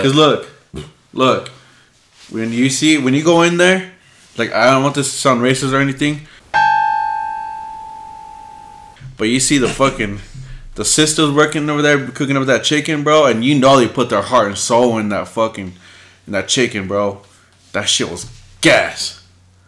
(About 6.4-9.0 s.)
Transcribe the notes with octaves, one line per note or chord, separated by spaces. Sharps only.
G#5 A5 G6